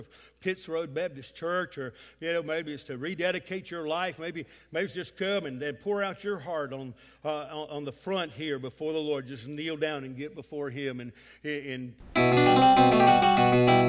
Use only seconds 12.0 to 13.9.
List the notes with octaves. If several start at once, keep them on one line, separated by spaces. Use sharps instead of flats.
B2 E4
B2
D4
G3
C4
G3
B2 C4
B2 A3
G4
G3 F#4
G3 F#4
B2 F#4
B2
G3 E4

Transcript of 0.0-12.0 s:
of Pitts Road Baptist Church, or you know, maybe it's to rededicate your life. Maybe, maybe it's just come and, and pour out your heart on, uh, on the front here before the Lord. Just kneel down and get before Him in, in